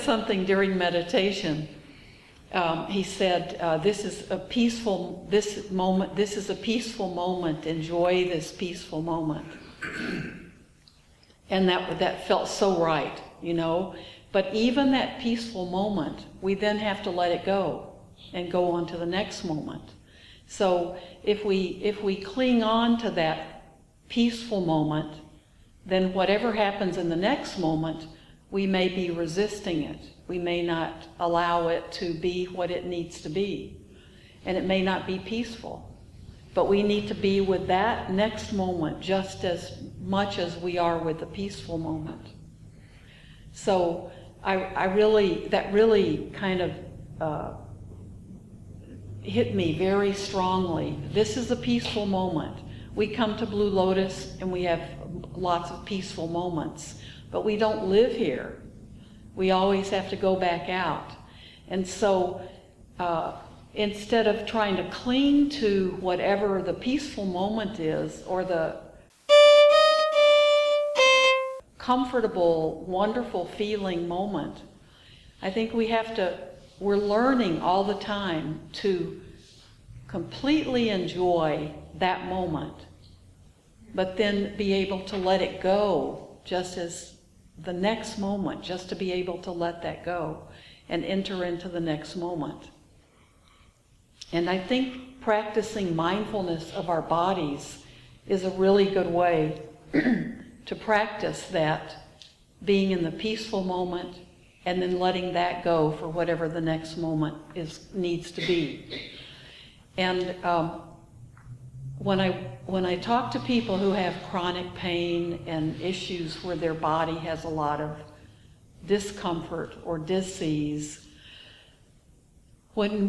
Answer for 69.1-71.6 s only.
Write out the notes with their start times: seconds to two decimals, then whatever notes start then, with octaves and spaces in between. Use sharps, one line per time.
69.29 D5
69.71 D#5
70.14 D5
70.97 C5